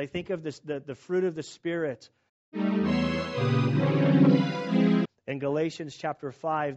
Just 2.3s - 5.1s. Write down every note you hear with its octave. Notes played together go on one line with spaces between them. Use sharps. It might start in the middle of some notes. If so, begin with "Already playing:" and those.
G3 A3 D#4
E2 B3 C#5 C6 E6
A#2 C#3 G4 B4 D#6
D3 E3 F#3 G3 C4 C#4
B4 F5 B5
F3 G#3 C4 E4 G#4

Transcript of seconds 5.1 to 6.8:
in Galatians chapter 5.